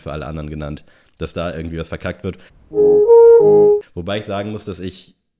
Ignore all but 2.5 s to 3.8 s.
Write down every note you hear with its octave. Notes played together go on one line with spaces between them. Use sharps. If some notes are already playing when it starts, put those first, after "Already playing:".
F2 D#3 G#4
A#4
G#2 D#3 G#4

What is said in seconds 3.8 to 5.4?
Wobei ich sagen muss, dass ich